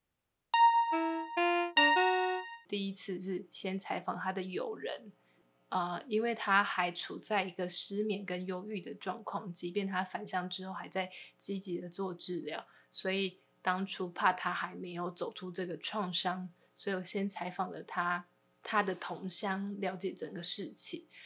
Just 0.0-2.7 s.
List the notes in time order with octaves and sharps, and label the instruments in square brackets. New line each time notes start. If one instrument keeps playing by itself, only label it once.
[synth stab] A#5
[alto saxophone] E4
F4
[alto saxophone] D4 [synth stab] A#5
[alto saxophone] F#4